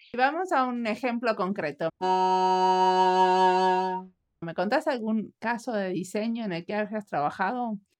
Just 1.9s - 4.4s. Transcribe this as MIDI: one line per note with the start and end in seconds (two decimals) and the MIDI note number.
2.02 4.05 54
2.02 3.97 82